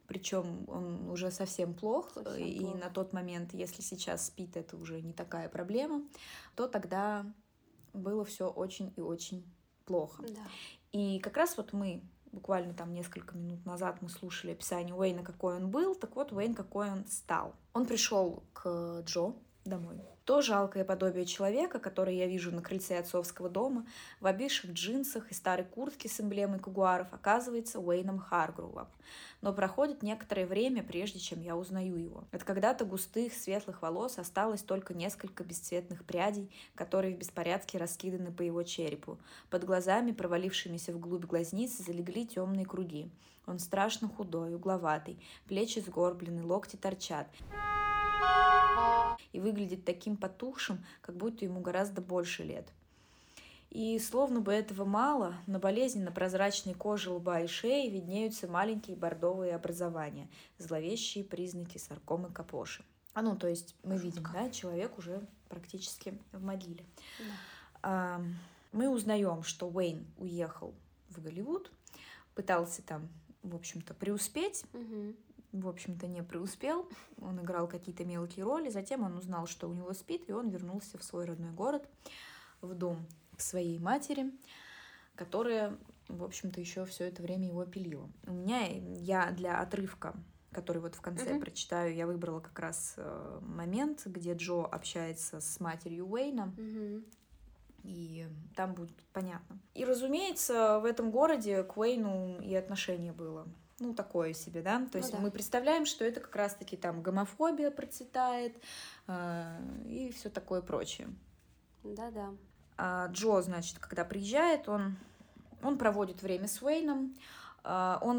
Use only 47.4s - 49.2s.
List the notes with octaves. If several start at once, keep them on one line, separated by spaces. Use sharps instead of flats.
G#4
F#5 C#6
A#3